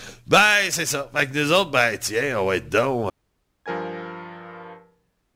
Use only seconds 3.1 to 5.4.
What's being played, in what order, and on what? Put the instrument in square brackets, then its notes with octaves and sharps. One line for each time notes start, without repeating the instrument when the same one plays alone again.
[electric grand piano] G2 F3 A#4 G#5 G#6